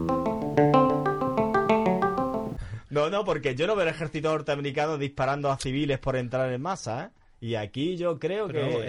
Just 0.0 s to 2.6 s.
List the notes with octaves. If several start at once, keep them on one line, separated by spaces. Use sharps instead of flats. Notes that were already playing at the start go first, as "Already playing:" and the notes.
Already playing: E2
C4
A3
D3
D3
C4
D3
G4
C4
A3
G4
A3
F#3
G4
C4
A3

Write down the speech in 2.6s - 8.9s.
No, no, porque yo no veo el ejército norteamericano disparando a civiles por entrar en masa, ¿eh? Y aquí yo creo Pero que...